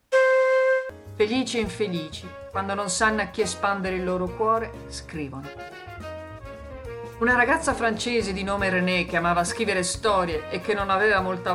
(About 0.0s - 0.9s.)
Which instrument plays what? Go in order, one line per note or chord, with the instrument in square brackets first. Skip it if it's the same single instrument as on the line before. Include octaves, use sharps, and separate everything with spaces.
[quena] C5